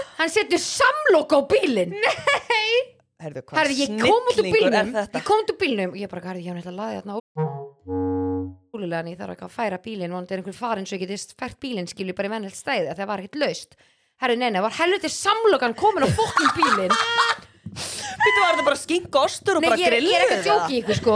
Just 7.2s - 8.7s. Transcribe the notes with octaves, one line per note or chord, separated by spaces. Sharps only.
D#3
C#3
F#2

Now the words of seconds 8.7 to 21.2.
ólulega en ég þarf ekki að færa bílinn. Og það er einhver farin svo ég getist fært bílinn skilju bara í vennilegt stæði að það var ekkert laust. Herri, nei, nei, var helviti samlokan komin á fokkin bílinn Býttu var þetta bara skink ostur og nei, bara ég, er- ég er ekki að grilluð djóki ykkur sko.